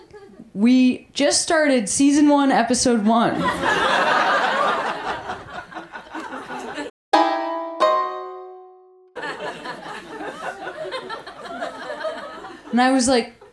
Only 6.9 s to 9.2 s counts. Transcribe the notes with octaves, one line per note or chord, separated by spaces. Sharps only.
D#4 E4 G4 D#5 G#5
F#4 C5 D#5